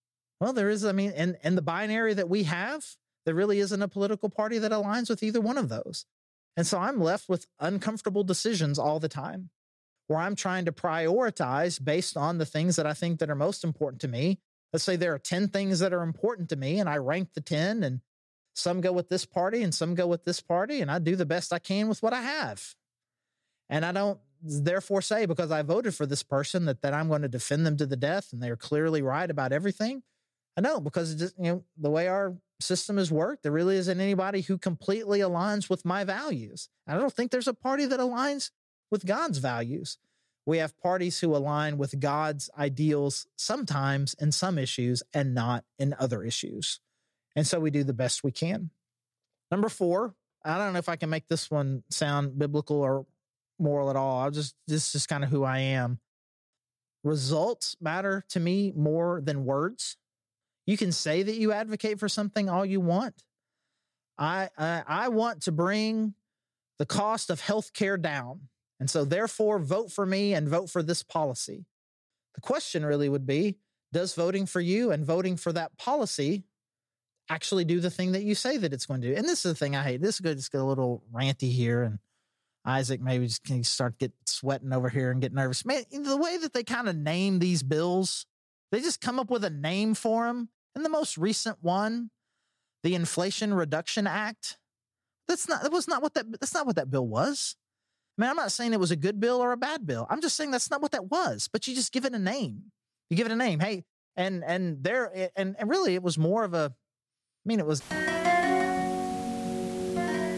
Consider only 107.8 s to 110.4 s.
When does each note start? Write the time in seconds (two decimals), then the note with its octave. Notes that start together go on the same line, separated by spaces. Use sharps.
107.91 F#3 D#4
108.07 F#3 E4
108.25 F#3 F4
108.43 C#4 F#4
108.60 A#3 F#4
108.77 F#3
108.94 A#3
109.11 A#3
109.28 A#3
109.45 F#3
109.63 F#3
109.80 A#3
109.96 F#3 F4
110.07 D#4
110.14 F#3 E4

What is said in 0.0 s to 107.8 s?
Well, there is, I mean, in, in the binary that we have, there really isn't a political party that aligns with either one of those. And so I'm left with uncomfortable decisions all the time where I'm trying to prioritize based on the things that I think that are most important to me. Let's say there are 10 things that are important to me and I rank the 10 and some go with this party and some go with this party and I do the best I can with what I have. And I don't therefore say because I voted for this person that, that I'm going to defend them to the death and they're clearly right about everything. I know because just, you know the way our system has worked, there really isn't anybody who completely aligns with my values. And I don't think there's a party that aligns with God's values. We have parties who align with God's ideals sometimes in some issues and not in other issues. And so we do the best we can. Number four, I don't know if I can make this one sound biblical or moral at all. I just this is kind of who I am. Results matter to me more than words. You can say that you advocate for something all you want. I I, I want to bring the cost of health care down. And so therefore vote for me and vote for this policy. The question really would be, does voting for you and voting for that policy actually do the thing that you say that it's going to do? And this is the thing I hate. This is good. Just get a little ranty here and Isaac maybe just can start get sweating over here and get nervous. Man, the way that they kind of name these bills, they just come up with a name for them. And the most recent one, the Inflation Reduction Act, that's not that was not what that that's not what that bill was. I mean, I'm not saying it was a good bill or a bad bill. I'm just saying that's not what that was. But you just give it a name. You give it a name. Hey, and and there and and really it was more of a I mean, it was